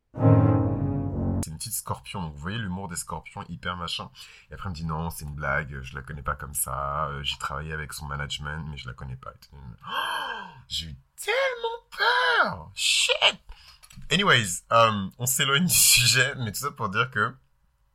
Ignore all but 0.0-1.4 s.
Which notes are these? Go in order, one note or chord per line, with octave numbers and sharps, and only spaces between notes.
F#2 A2 D3 D#3 C4 C#4
G1 C#3
F#1 D2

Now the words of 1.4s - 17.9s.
C'est une petite scorpion. Donc, vous voyez l'humour des scorpions, hyper machin. Et après, elle me dit non, c'est une blague. Je la connais pas comme ça. Euh, j'ai travaillé avec son management, mais je la connais pas. J'ai eu tellement peur. Shit. Anyways, um, on s'éloigne du sujet, mais tout ça pour dire que,